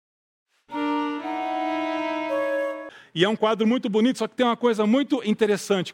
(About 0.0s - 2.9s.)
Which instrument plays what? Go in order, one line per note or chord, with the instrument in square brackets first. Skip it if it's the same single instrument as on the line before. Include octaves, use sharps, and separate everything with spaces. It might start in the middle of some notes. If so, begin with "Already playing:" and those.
[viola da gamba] D4 A#4 [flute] A#5
[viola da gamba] D#4 E4 [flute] F#5
[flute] C#5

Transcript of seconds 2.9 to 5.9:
E é um quadro muito bonito, só que tem uma coisa muito interessante.